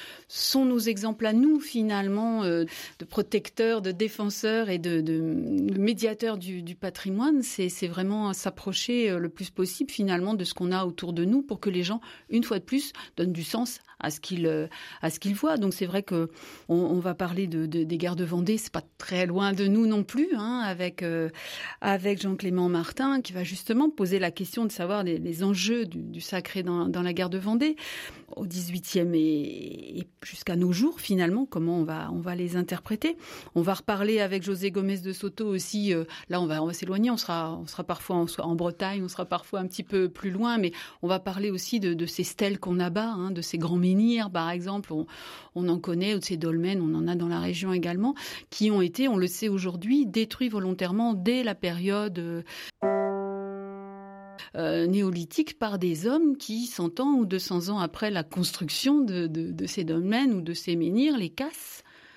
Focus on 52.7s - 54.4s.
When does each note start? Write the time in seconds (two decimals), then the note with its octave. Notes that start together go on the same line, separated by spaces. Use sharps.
52.82 G3 E5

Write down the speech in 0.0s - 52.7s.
sont nos exemples à nous finalement euh, de protecteurs, de défenseurs et de, médiateurs du, patrimoine, c'est vraiment s'approcher euh, le plus possible finalement de ce qu'on a autour de nous pour que les gens, une fois de plus, donnent du sens à ce qu'ils euh, à ce qu'ils voient. Donc c'est vrai que on, va parler de, de, des guerres de Vendée, c'est pas très loin de nous non plus, hein, avec avec Jean-Clément Martin qui va justement poser la question de savoir les, enjeux du, sacré dans, la guerre de Vendée au 18e et, et jusqu'à nos jours finalement comment on va on va les interpréter. On va reparler avec José Gomez de Soto aussi. Euh, là on va s'éloigner, on sera on sera parfois en, Bretagne, on sera parfois un petit peu plus loin, mais on va parler aussi de, ces stèles qu'on abat, hein, de ces grands menhirs par exemple. On, on en connaît ou de ces dolmens, on en a dans la région également, qui ont été, on le sait aujourd'hui, détruits volontairement dès la période euh,